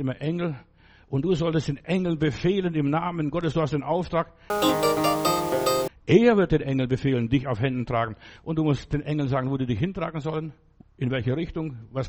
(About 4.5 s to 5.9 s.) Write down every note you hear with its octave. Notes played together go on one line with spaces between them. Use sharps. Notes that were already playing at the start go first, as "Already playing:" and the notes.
Already playing: G#3
C4 D#4
D#3
A#4 D5
D#3
D5 F5
F3 C5 D#5
C3
C5 D#5